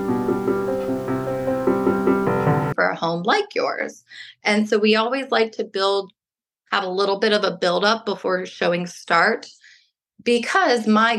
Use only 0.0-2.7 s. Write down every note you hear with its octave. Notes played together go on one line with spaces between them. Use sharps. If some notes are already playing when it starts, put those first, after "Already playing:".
Already playing: G3 D4
B2
G3
G3
C4
C3
C3
C4
C4
G3
G3
G3
F1
D3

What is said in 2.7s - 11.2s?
for a home like yours. And so we always like to build, have a little bit of a buildup before showings start, because my